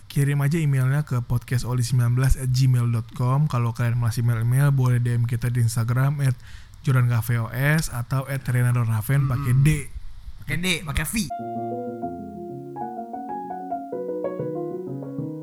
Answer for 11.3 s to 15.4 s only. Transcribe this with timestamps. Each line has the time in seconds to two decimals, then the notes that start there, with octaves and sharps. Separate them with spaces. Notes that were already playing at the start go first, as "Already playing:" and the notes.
Already playing: F5
11.39 A#2
11.55 A#2
11.71 B3
11.87 A#2
12.02 F2 F5
12.18 G#3
12.34 F3
12.49 C#3
12.66 F4
12.76 G#5
12.81 A#3 F#5
12.97 A#3 F5
13.13 C#4 F#5
13.29 F#3 G#5
13.44 F#3
13.50 F#5
13.60 C#4
13.70 F5
13.76 C#4
13.92 F#3 B4
14.08 D#4 B4
14.24 F#3 C#5
14.39 D#3 B4
14.55 F4
14.71 F#3
14.87 C#3
15.02 C#4
15.18 D#3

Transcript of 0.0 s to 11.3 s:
Kirim aja emailnya ke podcastoli19 at gmail.com Kalau kalian masih email-email Boleh DM kita di Instagram At Atau at renadorraven pakai D. Pakai D pakai V.